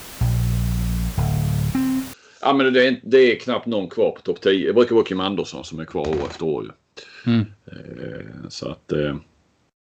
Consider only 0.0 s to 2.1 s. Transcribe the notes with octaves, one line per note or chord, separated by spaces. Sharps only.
A#1
D1
C4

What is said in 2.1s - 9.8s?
ja, men det, är, det är knappt någon kvar på topp 10. Det brukar vara Kim Andersson som är kvar år efter år. Mm. Eh, så att...